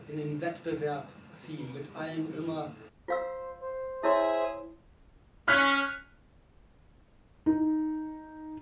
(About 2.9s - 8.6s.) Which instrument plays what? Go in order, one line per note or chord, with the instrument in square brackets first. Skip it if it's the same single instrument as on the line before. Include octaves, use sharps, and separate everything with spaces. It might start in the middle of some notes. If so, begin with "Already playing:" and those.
[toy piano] F4 F5 E6 [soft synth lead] C5
[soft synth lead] C5
[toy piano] E4 C#5 C6 [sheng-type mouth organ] G#4 E5 D#6
[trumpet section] C#4 [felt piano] F6 F#6 B6
[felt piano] D#4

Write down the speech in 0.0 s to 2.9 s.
In den Wettbewerb ziehen, mit allem immer,